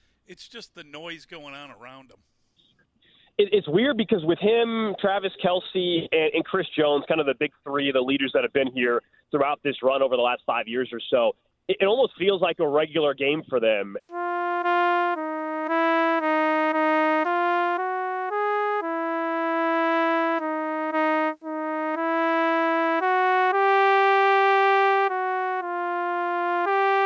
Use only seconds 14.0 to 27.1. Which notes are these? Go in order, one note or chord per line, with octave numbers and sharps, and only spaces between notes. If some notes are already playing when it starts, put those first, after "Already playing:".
F4
F4
D#4
E4
D#4
D#4
F4
F#4
G#4
E4
D#4
D#4
D#4
E4
F#4
G4
F#4
F4
G4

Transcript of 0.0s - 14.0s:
it's just the noise going on around him. it's weird because with him, Travis Kelce, and, Chris Jones, kind of the big three, the leaders that have been here throughout this run over the last five years or so, it, it almost feels like a regular game for them.